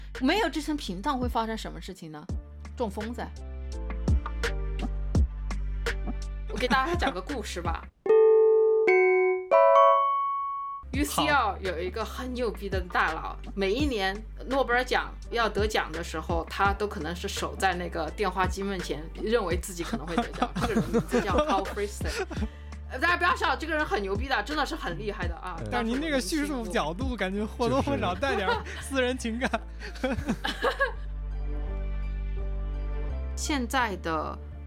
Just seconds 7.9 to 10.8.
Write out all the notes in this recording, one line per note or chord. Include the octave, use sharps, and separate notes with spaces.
G4 A4
F#4 C#7
C#5 E5 B5
C#6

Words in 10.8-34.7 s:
UCL 有一个很牛逼的大佬，每一年 诺贝尔奖要得奖的时候，他都可能是守在那个电话机面前，认为自己可能会得奖。这个人名字叫 Paul Freston。大家不要笑，这个人很牛逼的，真的是很厉害的啊！但是您那个叙述角度，感觉或多或少带点私人情感。现在的